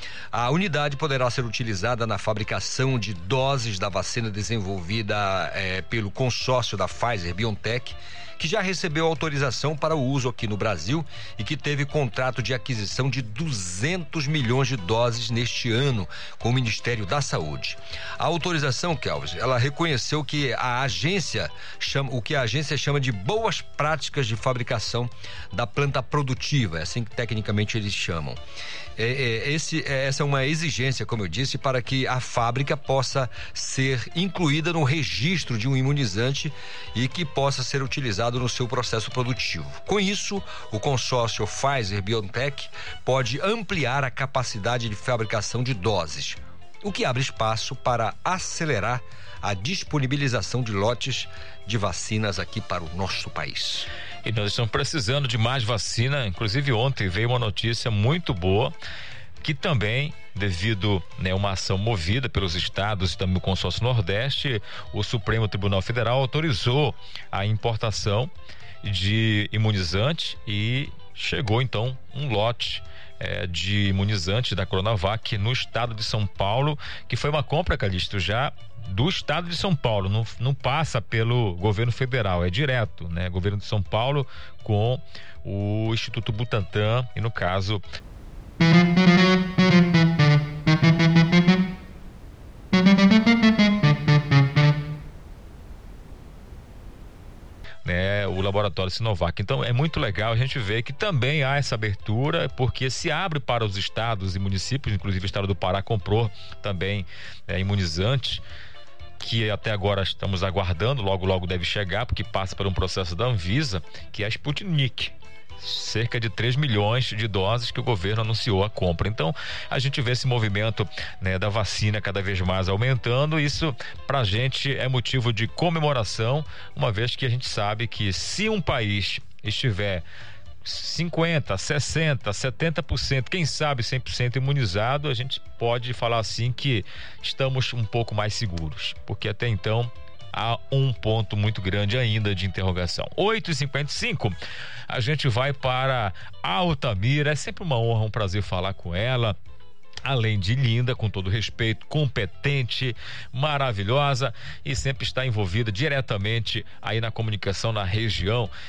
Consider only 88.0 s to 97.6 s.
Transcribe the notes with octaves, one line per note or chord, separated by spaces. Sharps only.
E3
F3
F#3
F3
F#3
F#3
F3
E3
D3
D#3
E3
E3
E3
F3
F#3
F#3
G3
G3
A3
A#3
A3
G#3
D3
D3
C#3
D3